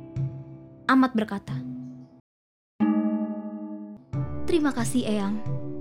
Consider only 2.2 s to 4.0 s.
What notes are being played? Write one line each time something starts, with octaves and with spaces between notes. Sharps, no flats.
G#3 A3 D#4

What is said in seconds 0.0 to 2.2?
Amat berkata,